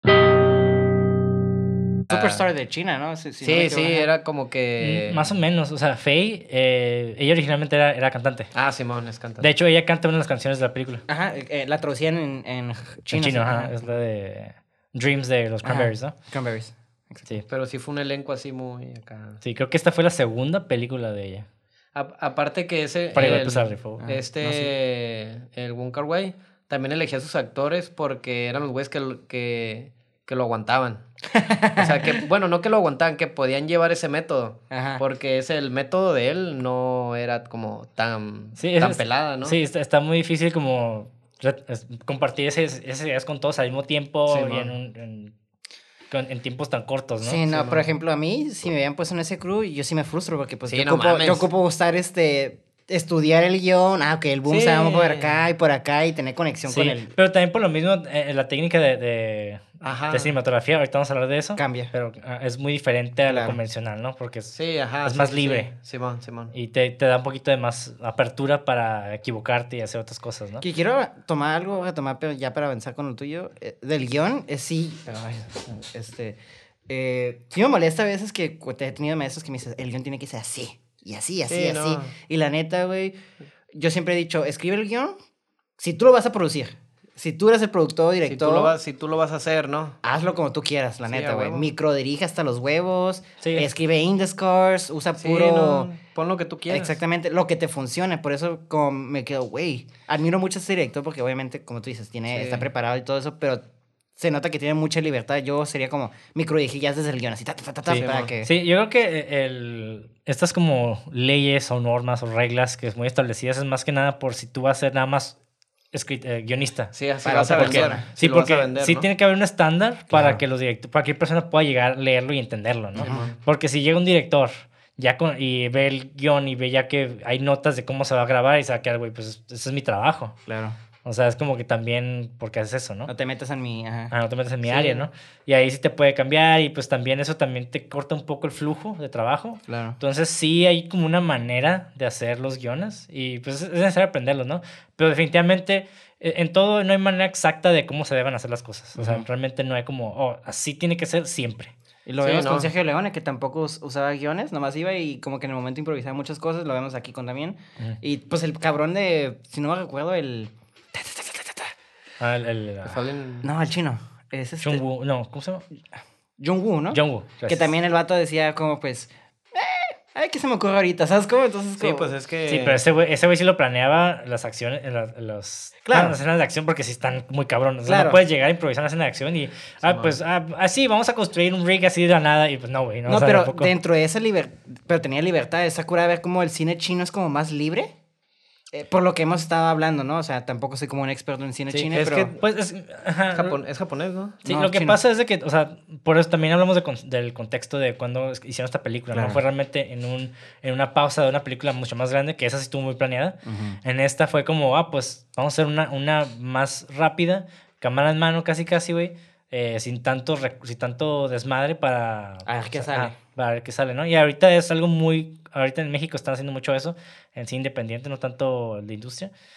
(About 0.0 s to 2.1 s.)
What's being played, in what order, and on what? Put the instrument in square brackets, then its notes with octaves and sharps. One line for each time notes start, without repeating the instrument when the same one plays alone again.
[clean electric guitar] B1 F#2 G4 D#5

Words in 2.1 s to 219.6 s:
Superstar de China, ¿no? Si- si Sí, sí, era como que... Mm, Más o menos, o sea, Faye, eh, ella originalmente era, era cantante. Ah, Simón, es cantante. De hecho, ella canta una de las canciones de la película. Ajá, eh, la traducían en, en chino. en chino, sí, ajá, es la de Dreams de los Ajá. Cranberries, ¿no? Cranberries. Sí. Pero sí fue un elenco así muy acá. Sí, creo que esta fue la segunda película de ella. A- aparte que ese. Para el- la rifó. Ah, este. El Wong Kar Wai también elegía a sus actores porque eran los güeyes que, lo- que, que lo aguantaban. O sea, que, bueno, no que lo aguantaban, que podían llevar ese método. Ajá. Porque ese, el método de él no era como tan, Sí, tan es- pelada, ¿no? Sí, está, está muy difícil como es- compartir esas, ideas con todos al mismo tiempo Sí, y en, man. un- en- con- en tiempos tan cortos, ¿no? Sí, no, Sí, por man. ejemplo, a mí, si me habían puesto en ese crew, yo sí me frustro porque pues Sí, yo, no ocupo, yo ocupo estar, este, estudiar el guion, ah, que el boom se llama por acá y por acá y tener conexión Sí, con el... pero también por lo mismo, eh, la técnica de, de, Ajá. de cinematografía, ahorita vamos a hablar de eso, Cambia. pero ah, es muy diferente a lo Claro. convencional, ¿no? Porque es, Sí, ajá. Es sí, más libre. sí. Simón, Simón. y te, te da un poquito de más apertura para equivocarte y hacer otras cosas, ¿no? Que quiero tomar algo, voy a tomar pero ya para avanzar con lo tuyo, eh, del guion, es sí, ay, este, eh, sí me molesta a veces que cu- he tenido maestros que me dicen, el guion tiene que ser así, y así, así, Sí, así, no. y la neta, güey, yo siempre he dicho, escribe el guion si tú lo vas a producir, si tú eres el productor o Si director, tú, lo vas, si tú lo vas a hacer, ¿no? hazlo como tú quieras, la Sí, neta, güey, microdirige hasta los huevos, Sí. escribe indescores, usa Sí, puro... no, pon lo que tú quieras. Exactamente, lo que te funcione. Por eso como me quedo, güey, admiro mucho a este director porque obviamente, como tú dices, tiene, Sí. está preparado y todo eso, pero se nota que tiene mucha libertad. Yo sería como microdigillas desde el guion, así, ta, ta, ta, ta, Sí, para que... Sí, yo creo que el, estas como leyes o normas o reglas que es muy establecidas es más que nada por si tú vas a ser nada más escrit- eh, guionista. Sí, así Para lo vas a vender. persona. Sí, lo vas a porque vender, sí ¿no? tiene que haber un estándar para que los directores, para que cualquier persona pueda llegar a leerlo y entenderlo, ¿no? Porque si llega un director ya con, y ve el guion y ve ya que hay notas de cómo se va a grabar y se va a quedar, güey, pues ese es mi trabajo. Claro. O sea, es como que también, porque haces eso, ¿no? No te metas en mi... Ajá. Ah, no te metes en mi Sí. área, ¿no? Y ahí sí te puede cambiar y pues también eso también te corta un poco el flujo de trabajo. Claro. Entonces sí hay como una manera de hacer los guiones y pues es necesario aprenderlos, ¿no? Pero definitivamente eh, en todo no hay manera exacta de cómo se deben hacer las cosas. O sea, Ujú. realmente no hay como, oh, así tiene que ser siempre. Y lo Sí, vemos no. con Sergio Leone, que tampoco us- usaba guiones, nomás iba y como que en el momento improvisaba muchas cosas, lo vemos aquí con también. Ujú. Y pues el cabrón de, si no me recuerdo, el... Ah, el, el, Te salen- No, el chino. Es este... Jung-woo, no, ¿cómo se llama? Jung-woo, ¿no? Jung-woo. Que gracias. también el vato decía como pues... Eh, ay, ¿qué se me ocurre ahorita? ¿Sabes cómo? Entonces Sí, como- pues es que... Sí, pero ese güey, ese güey sí lo planeaba las acciones, en la- en los, Claro. ah, las escenas de acción porque sí están muy cabrones. O sea, Claro. no puedes llegar a improvisar una escena de acción y, ah, man. pues, ah, así, vamos a construir un rig así de la nada y pues no, güey. No, No, o sea, pero tampoco- dentro de esa libertad, pero tenía libertad, esa cura de ver cómo el cine chino es como más libre. Eh, por lo que hemos estado hablando, ¿no? O sea, tampoco soy como un experto en cine Sí, chino, es pero... que- Pues es, ajá, es japonés, ¿no? Sí, No, lo que chino. pasa es de que, o sea, por eso también hablamos de con- del contexto de cuando hicieron esta película, Claro. ¿no? Fue realmente en, un, en una pausa de una película mucho más grande, que esa sí estuvo muy planeada. En esta fue como, ah, pues vamos a hacer una, una más rápida, cámara en mano casi casi, güey, eh, sin, tanto, sin tanto desmadre para... A ver qué o sea, sale. para ver qué sale, ¿no? Y ahorita es algo muy... Ahorita en México están haciendo mucho eso, en sí independiente, no tanto de industria,